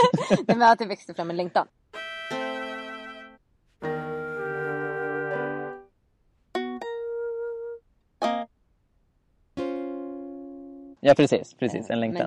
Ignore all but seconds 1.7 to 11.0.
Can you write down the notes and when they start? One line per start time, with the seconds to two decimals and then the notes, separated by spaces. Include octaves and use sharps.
1.93 E5 G5
2.30 A3 C4
3.82 E2 D#3 A#4 A#6
4.37 D3 G4
5.31 B3 B4 D5
6.55 B3 F#4
6.81 A#4 A#5
8.22 A#3 C4 D#5 G#5
9.57 C#4 F4 C5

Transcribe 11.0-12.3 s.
Ja, precis. Precis. En Men längtan.